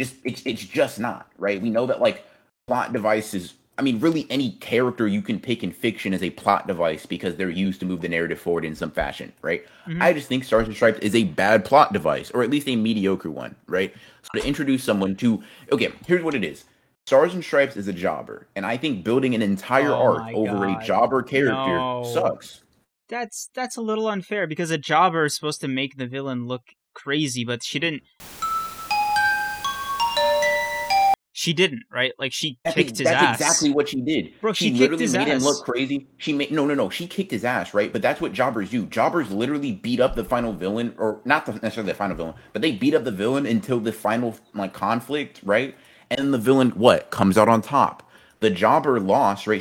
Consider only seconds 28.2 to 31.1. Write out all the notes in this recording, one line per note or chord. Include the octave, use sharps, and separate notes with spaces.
E6
G#5
G6
C#6
A#5
D5
B6
G5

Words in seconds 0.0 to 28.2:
Just it's it's just not, right? We know that like plot devices I mean, really, any character you can pick in fiction is a plot device because they're used to move the narrative forward in some fashion, right? Mm-hmm. I just think Stars and Stripes is a bad plot device, or at least a mediocre one, right? So to introduce someone to, okay, here's what it is Stars and Stripes is a jobber, and I think building an entire oh arc over God. a jobber character no. sucks. That's that's a little unfair because a jobber is supposed to make the villain look crazy, but she didn't.